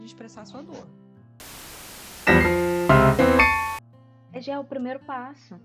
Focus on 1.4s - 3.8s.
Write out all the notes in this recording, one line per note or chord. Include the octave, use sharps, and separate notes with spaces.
E2 F3 G3 A#6 B6 E7
F3 C7
C#2 C3 E5 C6 F6
E2 E3 C4
A5 C#6 A6 C7 C#7 D#7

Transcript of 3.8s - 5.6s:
É já é o primeiro passo.